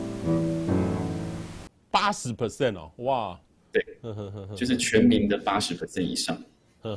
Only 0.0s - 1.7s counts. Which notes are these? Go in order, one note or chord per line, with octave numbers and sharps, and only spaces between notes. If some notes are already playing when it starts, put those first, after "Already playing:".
Already playing: A2 G3 C4 E4 G4
E2
F#2 A2 E3 A3 D#4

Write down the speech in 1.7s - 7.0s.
八十 percent 哦，哇，对，就是全民的八十 percent 以上，